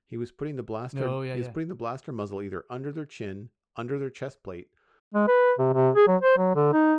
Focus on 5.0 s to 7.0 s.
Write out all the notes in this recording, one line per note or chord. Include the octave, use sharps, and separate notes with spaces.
G#3
B4
C3
C3
G#4
F#3
C5
F#3
D3
D#4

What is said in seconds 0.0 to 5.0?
He was putting the blaster. Oh, yeah, he was yeah. putting the blaster muzzle either under their chin, under their chest plate,